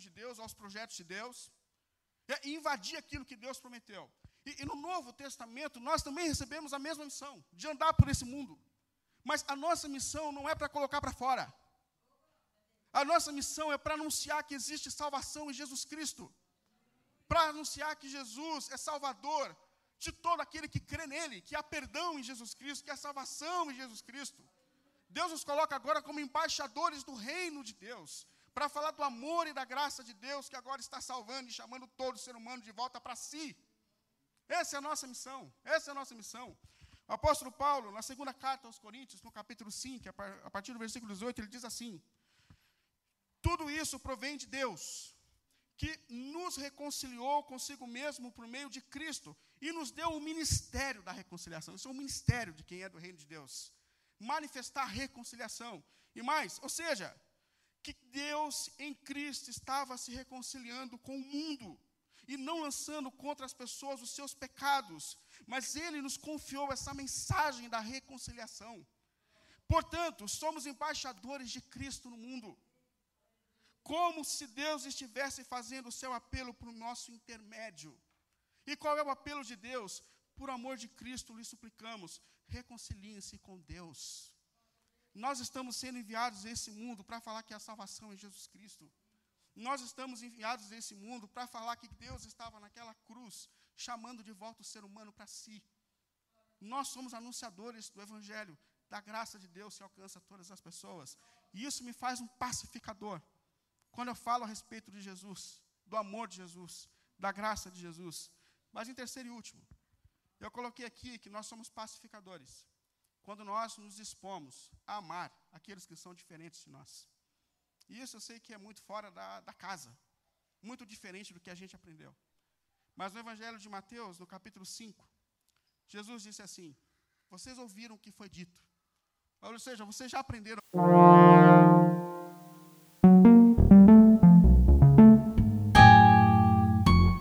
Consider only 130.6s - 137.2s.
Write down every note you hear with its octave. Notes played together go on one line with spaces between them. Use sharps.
D#3 F3
F#3
A#3
D#1
G3
A3
F3
B1
C#2
C#3
A3
G#2
F#2 A2 G4 D#5 G#5
F1 F3 C#6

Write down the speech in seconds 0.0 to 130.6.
de Deus, aos projetos de Deus, e invadir aquilo que Deus prometeu. E, e, no Novo Testamento, nós também recebemos a mesma missão, de andar por esse mundo. Mas a nossa missão não é para colocar para fora. A nossa missão é para anunciar que existe salvação em Jesus Cristo. Para anunciar que Jesus é Salvador de todo aquele que crê nele, que há perdão em Jesus Cristo, que há salvação em Jesus Cristo. Deus nos coloca agora como embaixadores do reino de Deus, para falar do amor e da graça de Deus que agora está salvando e chamando todo ser humano de volta para si. Essa é a nossa missão. Essa é a nossa missão. O apóstolo Paulo, na segunda carta aos Coríntios, no capítulo 5, a partir do versículo 18, ele diz assim: Tudo isso provém de Deus, que nos reconciliou consigo mesmo por meio de Cristo e nos deu o ministério da reconciliação. Isso é um ministério de quem é do reino de Deus. Manifestar reconciliação. E mais, ou seja, que Deus em Cristo estava se reconciliando com o mundo e não lançando contra as pessoas os seus pecados, mas Ele nos confiou essa mensagem da reconciliação. Portanto, somos embaixadores de Cristo no mundo, como se Deus estivesse fazendo o seu apelo para o nosso intermédio. E qual é o apelo de Deus? Por amor de Cristo lhe suplicamos, reconciliem-se com Deus. Nós estamos sendo enviados a esse mundo para falar que a salvação é Jesus Cristo. Nós estamos enviados a esse mundo para falar que Deus estava naquela cruz, chamando de volta o ser humano para si. Nós somos anunciadores do Evangelho, da graça de Deus que alcança todas as pessoas. E isso me faz um pacificador. Quando eu falo a respeito de Jesus, do amor de Jesus, da graça de Jesus. Mas em terceiro e último, eu coloquei aqui que nós somos pacificadores quando nós nos dispomos a amar aqueles que são diferentes de nós. E isso eu sei que é muito fora da, da casa, muito diferente do que a gente aprendeu. Mas no Evangelho de Mateus, no capítulo 5, Jesus disse assim: Vocês ouviram o que foi dito. Ou seja, vocês já aprenderam